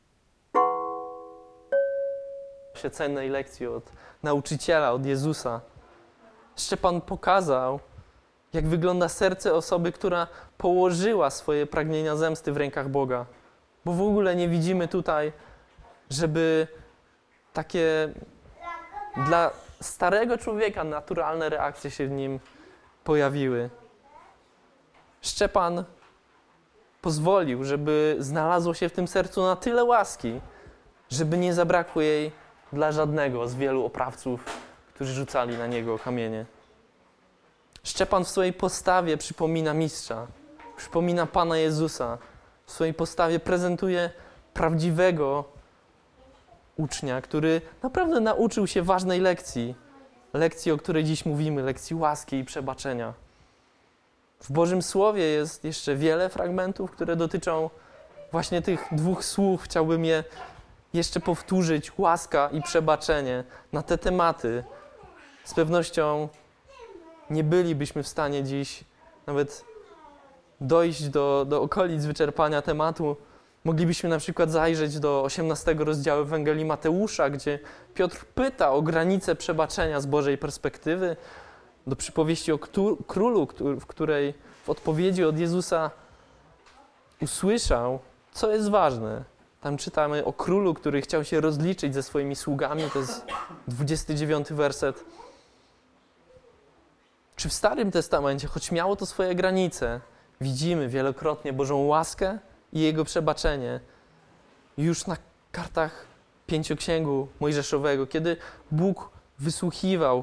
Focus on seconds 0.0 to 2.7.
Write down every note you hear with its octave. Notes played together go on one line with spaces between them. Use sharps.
E4 G#4 B4 F#5 C6 C#6
C#5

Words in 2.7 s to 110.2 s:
się cennej lekcji od nauczyciela, od Jezusa. Szczepan pokazał, jak wygląda serce osoby, która położyła swoje pragnienia zemsty w rękach Boga. Bo w ogóle nie widzimy tutaj, żeby takie dla starego człowieka naturalne reakcje się w nim pojawiły. Szczepan pozwolił, żeby znalazło się w tym sercu na tyle łaski, żeby nie zabrakło jej dla żadnego z wielu oprawców, którzy rzucali na niego kamienie. Szczepan w swojej postawie przypomina mistrza, przypomina Pana Jezusa. W swojej postawie prezentuje prawdziwego ucznia, który naprawdę nauczył się ważnej lekcji, lekcji, o której dziś mówimy, lekcji łaski i przebaczenia. W Bożym Słowie jest jeszcze wiele fragmentów, które dotyczą właśnie tych dwóch słów. Chciałbym je jeszcze powtórzyć: łaska i przebaczenie na te tematy. Z pewnością nie bylibyśmy w stanie dziś nawet dojść do, do okolic wyczerpania tematu. Moglibyśmy na przykład zajrzeć do 18 rozdziału Ewangelii Mateusza, gdzie Piotr pyta o granice przebaczenia z Bożej perspektywy do przypowieści o królu, w której w odpowiedzi od Jezusa usłyszał, co jest ważne. Tam czytamy o królu, który chciał się rozliczyć ze swoimi sługami, to jest 29 werset. Czy w Starym Testamencie, choć miało to swoje granice, widzimy wielokrotnie Bożą łaskę i Jego przebaczenie. Już na kartach pięcioksięgu Mojżeszowego, kiedy Bóg wysłuchiwał